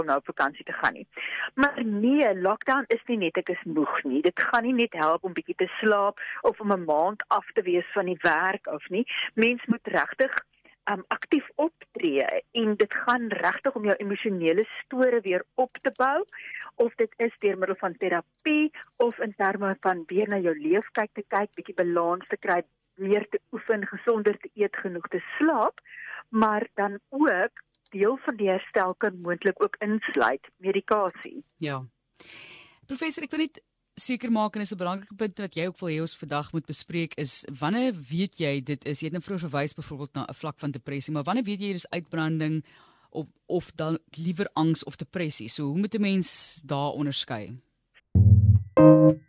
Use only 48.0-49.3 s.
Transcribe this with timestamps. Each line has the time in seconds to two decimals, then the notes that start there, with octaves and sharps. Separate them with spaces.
48.15 F#2 A2
48.77 D#3 D#4 C5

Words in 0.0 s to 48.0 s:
om nou op vakansie te gaan nie. Maar nee, lockdown is nie net ek is moeg nie. Dit gaan nie net help om bietjie te slaap of om 'n maand af te wees van die werk of nie. Mens moet regtig um aktief optree en dit gaan regtig om jou emosionele store weer op te bou of dit is deur middel van terapie of in terme van weer na jou lewe kyk te kyk, bietjie balans te kry, meer te oefen, gesonder te eet, genoeg te slaap, maar dan ook deel van die herstel kan moontlik ook insluit medikasie. Ja. Professor, ek wil net seker maak en is 'n belangrike punt wat jy ook wil hê ons vandag moet bespreek is wanneer weet jy dit is jy het nou vroeër verwys byvoorbeeld na 'n vlak van depressie maar wanneer weet jy dis uitbranding of of dan liewer angs of depressie? So hoe moet 'n mens daar onderskei?